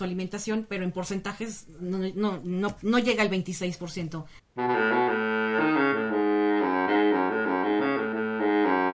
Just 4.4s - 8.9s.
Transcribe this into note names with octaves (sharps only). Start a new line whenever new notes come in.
B2
B2
A2
B2
A2
D#3
C#3
A2
G#2
F#2
G#2
F#2
A2
F#2
G#2
C#3
A2
A2
G#2
F#2